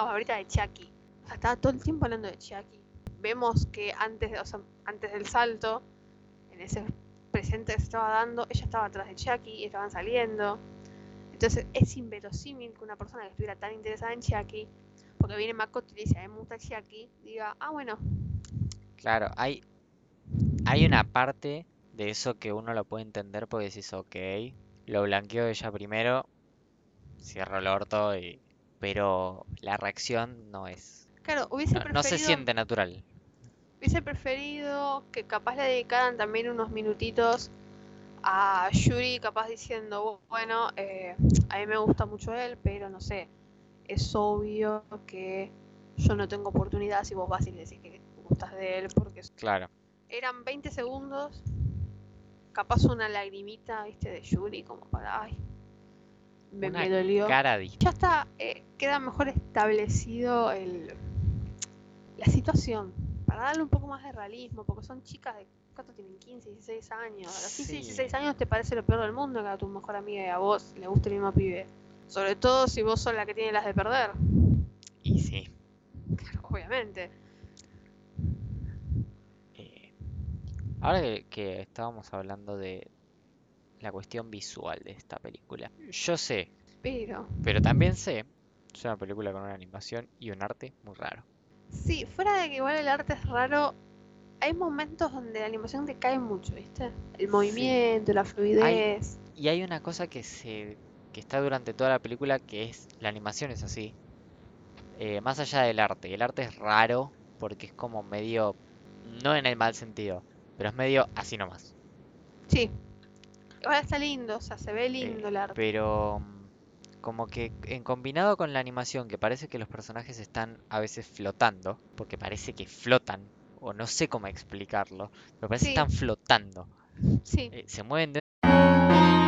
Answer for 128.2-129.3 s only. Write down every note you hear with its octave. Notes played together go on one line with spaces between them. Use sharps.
F2 C#4
F3 D#4